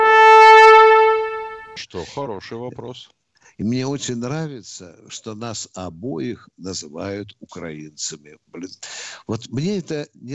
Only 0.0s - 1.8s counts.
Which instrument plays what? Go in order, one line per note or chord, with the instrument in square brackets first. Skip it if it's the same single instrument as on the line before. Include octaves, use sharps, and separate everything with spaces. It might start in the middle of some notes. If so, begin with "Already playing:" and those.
Already playing: [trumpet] A4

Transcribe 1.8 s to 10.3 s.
что, хороший вопрос. И мне очень нравится, что нас обоих называют украинцами. Блин. Вот мне это не